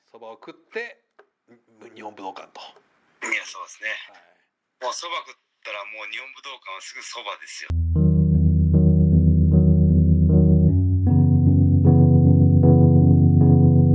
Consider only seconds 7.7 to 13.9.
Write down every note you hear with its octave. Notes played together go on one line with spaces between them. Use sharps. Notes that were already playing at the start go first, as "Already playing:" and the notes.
Already playing: E2
D#3 F#3
E2
D#3 F#3
E2
D#3 F#3
E2
D#3 F#3
F#2
C#3 E3 B3
F#2
C#3 E3 B3
F#2
C#3 E3 B3
F#2
C#3 E3 B3